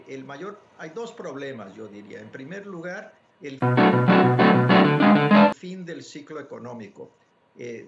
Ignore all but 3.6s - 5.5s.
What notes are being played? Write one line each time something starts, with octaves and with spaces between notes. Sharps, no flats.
B2
F#3 A3 D4 F#4
B2
F#3 A3 D4 F#4
B2
F#3 A3 D4 F#4
B2
F#3 A3 D4 F#4
D3
G#3 D4
D3
G#3 D4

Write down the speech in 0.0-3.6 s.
el mayor, hay dos problemas, yo diría. En primer lugar, el